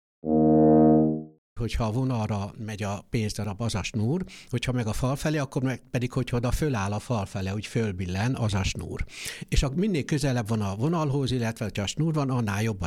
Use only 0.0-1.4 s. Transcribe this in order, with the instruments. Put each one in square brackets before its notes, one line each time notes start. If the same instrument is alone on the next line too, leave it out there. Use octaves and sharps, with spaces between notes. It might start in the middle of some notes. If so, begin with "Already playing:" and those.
[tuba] D#2